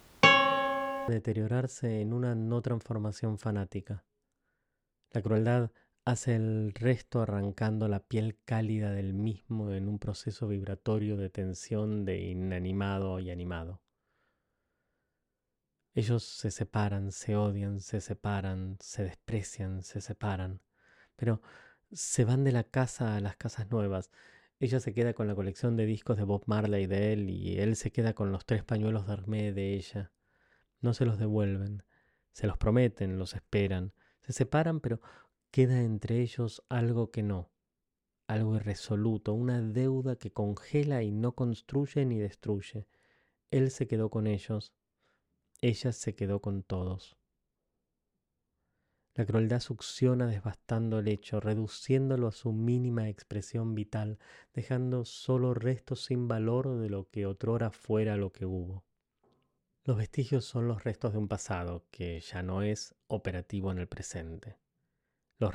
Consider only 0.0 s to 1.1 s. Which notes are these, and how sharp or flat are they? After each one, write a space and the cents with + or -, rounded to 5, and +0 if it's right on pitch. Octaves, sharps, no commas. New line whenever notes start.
C4 +45 C#5 +0